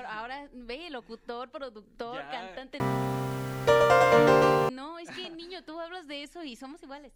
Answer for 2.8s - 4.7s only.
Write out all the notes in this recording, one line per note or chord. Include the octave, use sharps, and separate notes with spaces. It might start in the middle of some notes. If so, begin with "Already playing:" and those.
Already playing: C3 G3 A#3
A#4 D5
D5
C5 F5
C5 F5
D3 A#3 A#4 D5
G4 C5
G4 C5